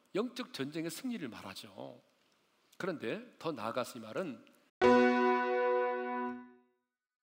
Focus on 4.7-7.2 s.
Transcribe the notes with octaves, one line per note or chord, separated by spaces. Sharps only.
B3 F#4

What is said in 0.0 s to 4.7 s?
영적 전쟁의 승리를 말하죠. 그런데 더 나아가서 이 말은